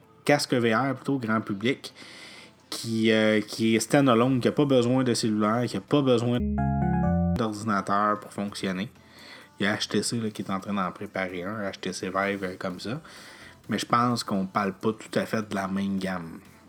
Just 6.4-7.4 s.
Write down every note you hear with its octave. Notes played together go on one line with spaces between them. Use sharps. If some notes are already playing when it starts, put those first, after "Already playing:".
Already playing: D2 G#3
C#3 F5 G#5
F3 F#5
G#5
F2 D5 F#5